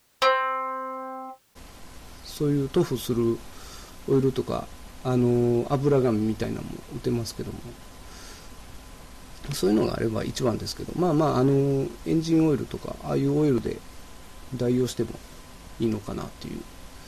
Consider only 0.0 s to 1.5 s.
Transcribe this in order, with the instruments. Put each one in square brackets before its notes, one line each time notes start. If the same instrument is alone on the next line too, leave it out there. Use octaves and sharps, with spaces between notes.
[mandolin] C4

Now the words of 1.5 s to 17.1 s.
そういう塗布するオイルとかあの油紙みたいなのも売ってますけども。そういうのがあれば一番ですけど。まあまああのエンジンオイルとかああいうオイルで代用してもいいのかなっていう